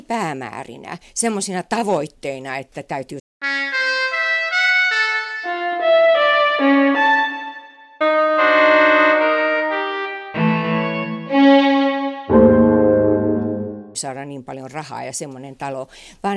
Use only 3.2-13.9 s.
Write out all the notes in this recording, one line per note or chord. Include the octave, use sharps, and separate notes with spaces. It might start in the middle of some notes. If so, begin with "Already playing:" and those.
C#4
C5
E5
F#5
A4
F4
E5
D5
C#4
A5
D#4
D4 F#4 C5
A#4
G4
E3 A3 A4
C#5
C#4
D#2 G#2 A3 C5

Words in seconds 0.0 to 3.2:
päämäärinä, semmoisina tavoitteina, että täytyy